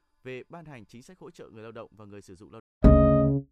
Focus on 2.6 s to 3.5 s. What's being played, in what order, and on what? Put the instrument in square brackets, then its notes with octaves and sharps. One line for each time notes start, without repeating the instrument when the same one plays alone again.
[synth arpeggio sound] G1 [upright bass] D2 A3 [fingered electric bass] C#3 [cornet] D#5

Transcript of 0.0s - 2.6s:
về ban hành chính sách hỗ trợ người lao động và người sử dụng lao